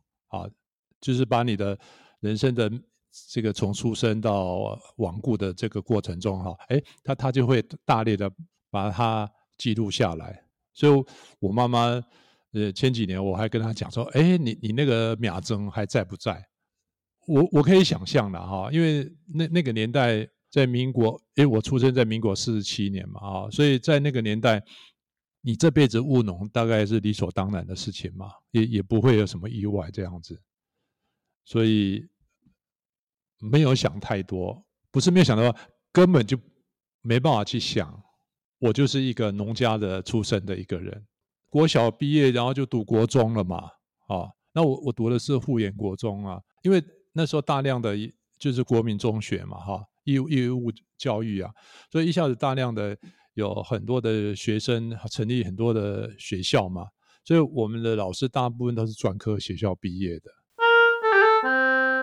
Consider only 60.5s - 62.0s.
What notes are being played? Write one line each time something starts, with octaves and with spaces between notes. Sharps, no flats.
A#4
A4
G4
A4
C4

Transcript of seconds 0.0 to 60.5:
啊，就是把你的人生的这个从出生到亡故的这个过程中，哈，哎，他他就会大力的把它记录下来。所以，我妈妈，呃，前几年我还跟她讲说，哎，你你那个秒针还在不在？我我可以想象的哈，因为那那个年代。在民国，因为我出生在民国四十七年嘛，啊，所以在那个年代，你这辈子务农大概是理所当然的事情嘛，也也不会有什么意外这样子，所以没有想太多，不是没有想到，根本就没办法去想。我就是一个农家的出身的一个人，国小毕业，然后就读国中了嘛，啊，那我我读的是护延国中啊，因为那时候大量的就是国民中学嘛，哈。义务义务教育啊，所以一下子大量的有很多的学生成立很多的学校嘛，所以我们的老师大部分都是专科学校毕业的，